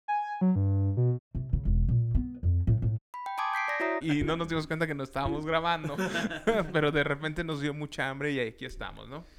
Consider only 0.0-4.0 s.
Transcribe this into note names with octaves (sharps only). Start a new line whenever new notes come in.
G#5
F#3
G2
B2
C3
C#3
E1
A#2
B3
F2
A2
A2
B5
G5
G#5 A5 C6 D6 D#6 G#6
G6 B6 C7 D7
D5 A#6
E4 F#4 C#5 E5 A#5 D#6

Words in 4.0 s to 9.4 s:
y no nos dimos cuenta que no estábamos grabando. Pero de repente nos dio mucha hambre y aquí estamos, ¿no?